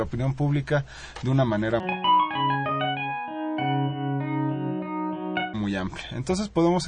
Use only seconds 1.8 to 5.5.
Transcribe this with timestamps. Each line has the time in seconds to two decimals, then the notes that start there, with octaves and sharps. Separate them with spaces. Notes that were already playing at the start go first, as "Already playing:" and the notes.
Already playing: F#3
1.89 G#5
2.04 D#4 B5
2.20 C#6
2.31 G#5
2.35 C#3 B5
2.50 G#5
2.66 C#3 D#5
2.81 F#5
2.97 B3 G#5
3.28 D#4
3.58 C#3 F#5
3.89 C#3
4.20 D#4
4.51 F#3
4.82 D#4
5.13 F#3
5.37 F#5